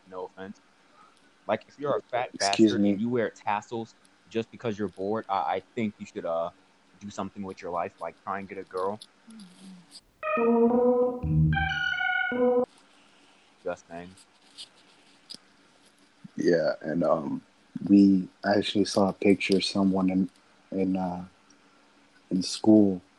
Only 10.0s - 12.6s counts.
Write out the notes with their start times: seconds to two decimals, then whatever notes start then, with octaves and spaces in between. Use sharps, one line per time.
10.23 D#5
10.37 A#3
10.70 B3
11.23 D#2
11.53 G5
11.69 F#6
11.92 F#5
12.32 B3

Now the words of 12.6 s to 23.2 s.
Just saying. Yeah, and um, we actually saw a picture of someone in in uh, in school